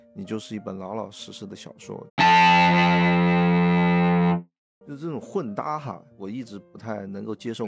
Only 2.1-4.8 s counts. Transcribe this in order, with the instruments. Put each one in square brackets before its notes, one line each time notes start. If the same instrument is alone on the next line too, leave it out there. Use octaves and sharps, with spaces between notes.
[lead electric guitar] F2 A5